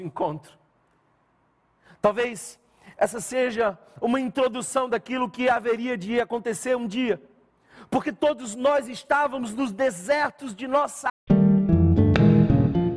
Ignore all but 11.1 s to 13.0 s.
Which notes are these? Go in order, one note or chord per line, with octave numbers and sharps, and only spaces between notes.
D#3 G3 A3
F2 E3
D2 G2 A3
A#2 D#3 E3 G#3
D#1 G2 A#2 C#3
F3